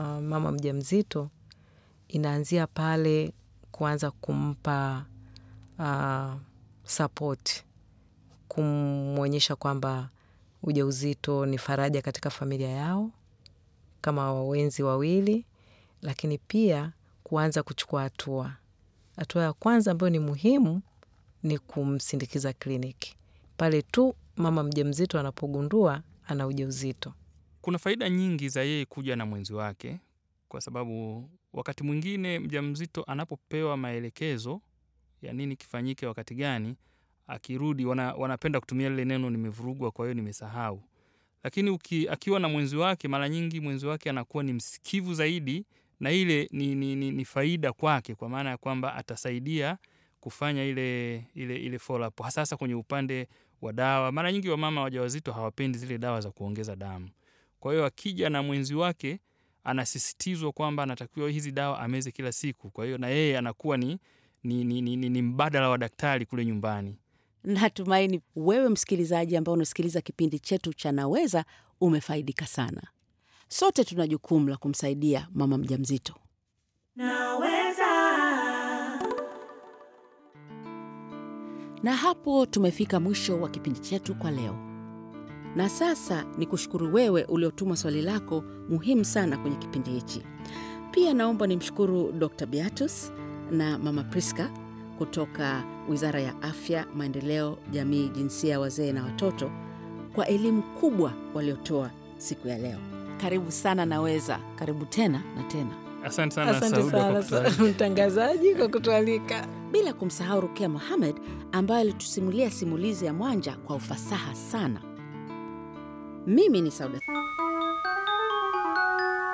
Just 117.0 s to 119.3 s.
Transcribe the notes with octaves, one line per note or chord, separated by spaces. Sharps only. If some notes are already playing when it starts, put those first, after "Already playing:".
Already playing: C#7
D4
D#6
E4 D#6
D#6
F#4 G6
G4
G#4 D#6
A4
G#4 C#6
G4
F#4 G#5
E4
F#4 F#6
A6